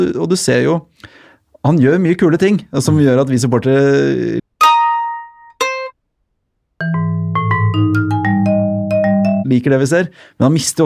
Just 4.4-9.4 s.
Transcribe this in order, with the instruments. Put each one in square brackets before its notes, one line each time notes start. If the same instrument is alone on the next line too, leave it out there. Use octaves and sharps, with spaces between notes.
[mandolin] A#5 D#6
C5
[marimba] E3
G#2
A2
G#2
D#4
F6
G#5
G3
D#5
D#5
G3
E5